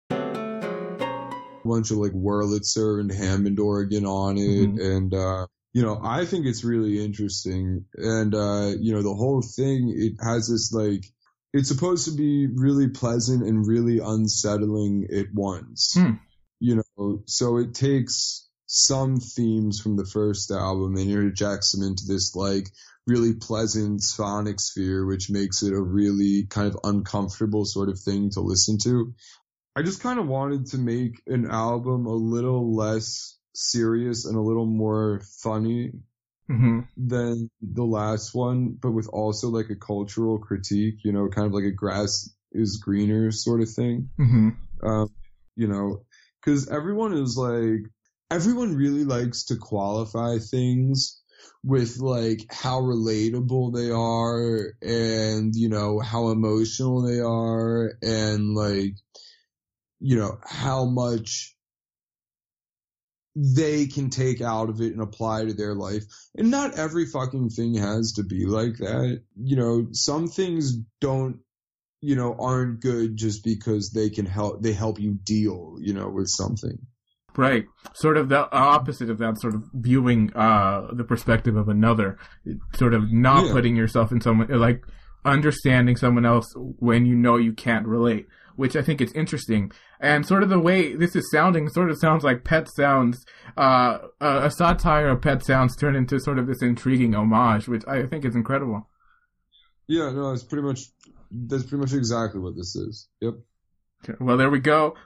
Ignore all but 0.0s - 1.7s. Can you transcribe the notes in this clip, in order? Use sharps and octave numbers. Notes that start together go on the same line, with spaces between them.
D3 F#3 A3 B3 C4 G4
A3
F3 F#3 G#3
B1 C#4 C5 A#5
B5